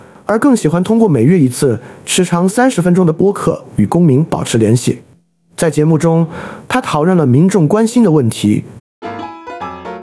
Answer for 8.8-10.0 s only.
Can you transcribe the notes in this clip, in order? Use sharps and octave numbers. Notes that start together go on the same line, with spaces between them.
G#1 A#3 E4 F4 A4
E4 G#5
F4 B4
F2 F#3 G#5 D6 E6
F#3 A3 F4 A#4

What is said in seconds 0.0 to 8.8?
而更喜欢通过每月一次、时长三十分钟的播客与公民保持联系。在节目中，他讨论了民众关心的问题。